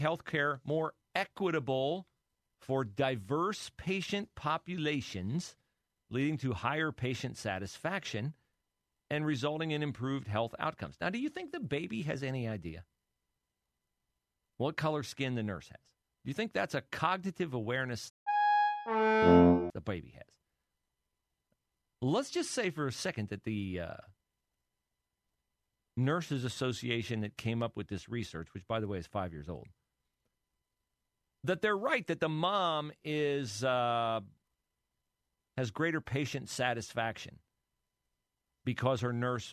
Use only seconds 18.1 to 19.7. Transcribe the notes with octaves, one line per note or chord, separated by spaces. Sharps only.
G#5
A3
F2